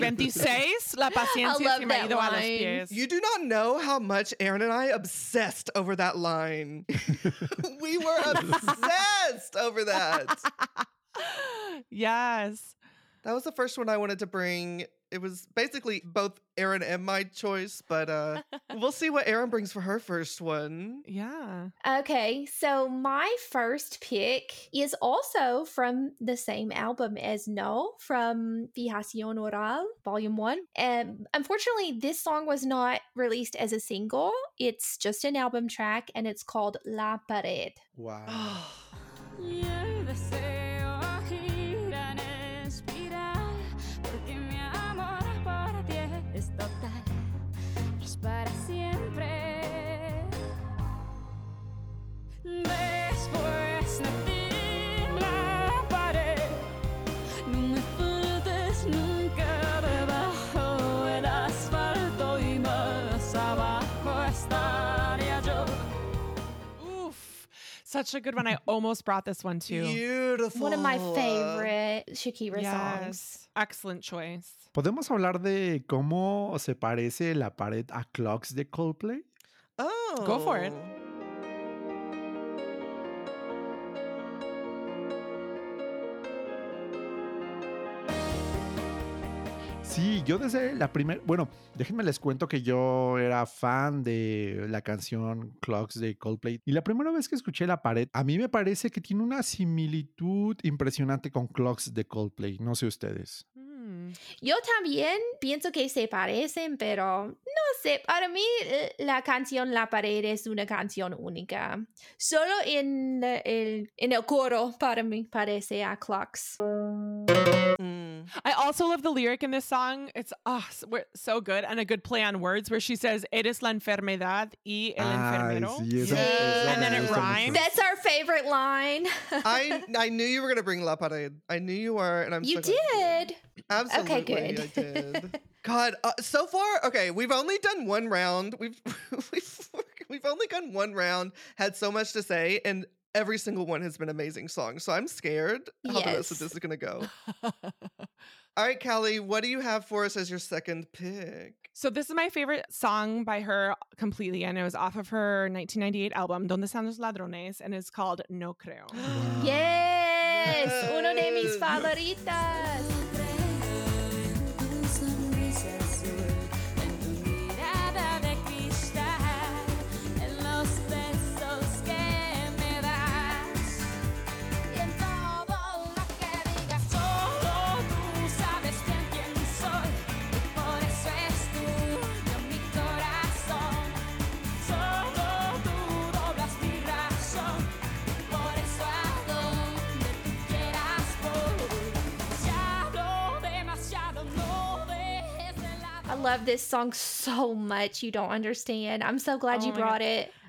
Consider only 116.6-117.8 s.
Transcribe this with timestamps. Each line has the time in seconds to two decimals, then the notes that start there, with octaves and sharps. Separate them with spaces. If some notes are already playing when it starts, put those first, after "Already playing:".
Already playing: G#3
117.28 F3
117.35 F#3
117.46 F3
117.52 F#3